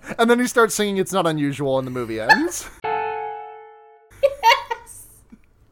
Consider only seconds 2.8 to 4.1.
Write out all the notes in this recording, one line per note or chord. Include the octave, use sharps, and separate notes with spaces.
A4 F5 F#5 G#5 A5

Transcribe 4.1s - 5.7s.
Yes,